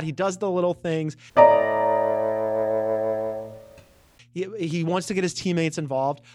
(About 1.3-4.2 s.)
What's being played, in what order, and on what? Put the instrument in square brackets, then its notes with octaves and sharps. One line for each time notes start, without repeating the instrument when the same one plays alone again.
[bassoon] A2 [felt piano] D5 D#5 A#5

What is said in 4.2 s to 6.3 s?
He, he wants to get his teammates involved.